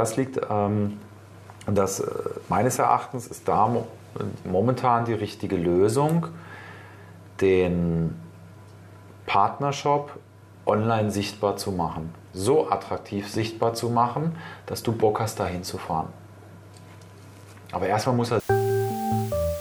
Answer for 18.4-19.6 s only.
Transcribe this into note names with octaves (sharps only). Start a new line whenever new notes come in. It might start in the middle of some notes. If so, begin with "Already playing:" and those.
A2 G4 G5
A2
A3
A2
E2 D5